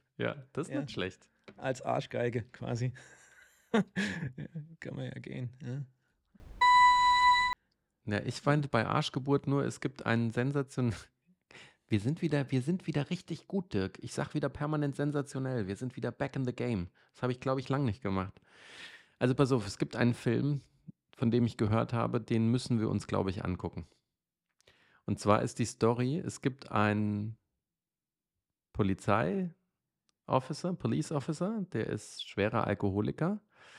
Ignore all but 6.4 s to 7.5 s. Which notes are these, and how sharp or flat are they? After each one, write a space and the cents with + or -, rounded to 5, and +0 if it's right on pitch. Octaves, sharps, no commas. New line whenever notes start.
B5 +5